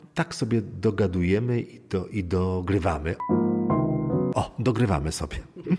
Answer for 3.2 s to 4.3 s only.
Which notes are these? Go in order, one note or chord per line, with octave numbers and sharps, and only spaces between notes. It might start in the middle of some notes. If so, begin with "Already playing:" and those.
Already playing: B5
G#2 F3 A#3
C#2 C3 D#3 C6
C#3 F#3 B3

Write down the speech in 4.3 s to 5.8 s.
O, dogrywamy sobie.